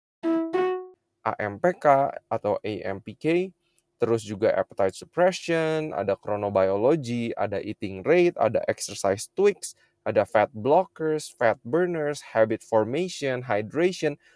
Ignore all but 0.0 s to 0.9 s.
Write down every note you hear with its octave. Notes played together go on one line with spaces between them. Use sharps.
E4
F#4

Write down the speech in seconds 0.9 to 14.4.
AMPK atau AMPK, terus juga appetite suppression, ada chronobiology, ada eating rate, ada exercise tweaks, ada fat blockers, fat burners, habit formation, hydration.